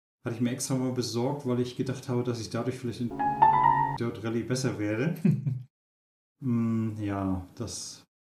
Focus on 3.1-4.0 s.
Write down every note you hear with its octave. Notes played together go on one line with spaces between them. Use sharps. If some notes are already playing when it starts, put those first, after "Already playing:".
Already playing: D2 C#3
G#5
A5
B5
A#5